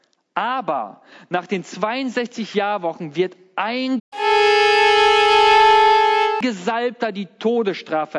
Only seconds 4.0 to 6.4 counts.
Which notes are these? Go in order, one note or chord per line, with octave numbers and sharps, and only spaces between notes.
G#4 A4